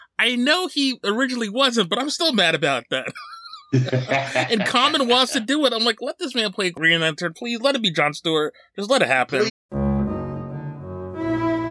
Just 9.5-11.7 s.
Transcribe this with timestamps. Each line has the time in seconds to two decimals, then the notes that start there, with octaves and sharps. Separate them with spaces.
9.72 C#2
10.06 F#1 D#4
10.49 D3
10.78 F#2
11.17 A#1 E4